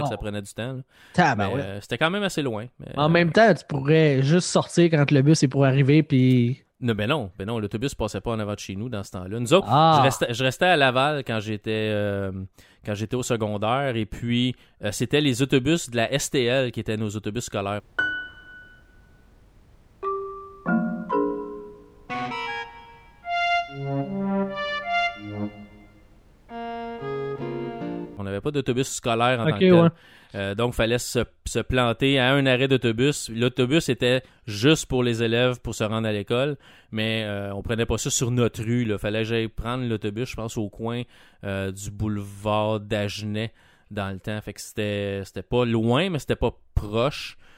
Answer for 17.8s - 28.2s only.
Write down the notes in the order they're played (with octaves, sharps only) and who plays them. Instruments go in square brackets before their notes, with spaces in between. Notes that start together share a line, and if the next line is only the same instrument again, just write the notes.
[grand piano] F#6
[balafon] G4 D6
F3 F#3 A3 A#3 E4
D4 G#4 A#4 C5 B5 C6
[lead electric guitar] C3 B3 [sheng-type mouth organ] F#5 C#6
[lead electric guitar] A#4 [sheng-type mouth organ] B5 E6
[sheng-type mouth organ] G#5
[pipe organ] F5
C#3
G3
D5
F5
G#2
[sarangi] A#3
[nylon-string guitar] C#3 [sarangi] G#4
[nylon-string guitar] C#3 B3 F4 [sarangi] A#3
[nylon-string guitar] G#2 F3 D4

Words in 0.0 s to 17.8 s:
que ça prenait du temps. Tabarouette. Mais, euh, c'était quand même assez loin. mais, En euh, même temps, tu pourrais juste sortir quand le bus est pour arriver, puis... Non, ben non, ben non, l'autobus passait pas en avant de chez nous dans ce temps-là. Nous autres, Ah. je, restais, je restais à Laval quand j'étais euh, quand j'étais au secondaire et puis euh, c'était les autobus de la STL qui étaient nos autobus scolaires.